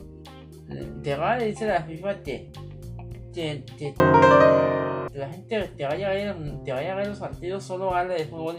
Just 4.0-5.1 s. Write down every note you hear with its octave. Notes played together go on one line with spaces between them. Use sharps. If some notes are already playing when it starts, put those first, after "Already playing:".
Already playing: F#1 F#2 D#3 F#3 C5
A#4
C5
D5
D#5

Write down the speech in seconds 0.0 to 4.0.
Te va y le dice a la FIFA que que,